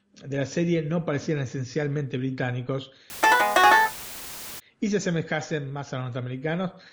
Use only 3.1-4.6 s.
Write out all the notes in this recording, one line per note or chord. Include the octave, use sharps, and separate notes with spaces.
B2 A4
B4
G#3 B3
B2 F#4
G#4
G#3 B3 A4